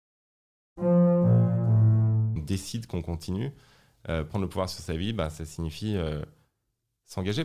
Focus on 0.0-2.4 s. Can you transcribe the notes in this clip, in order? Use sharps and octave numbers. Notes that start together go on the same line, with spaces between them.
F3
A#2
A2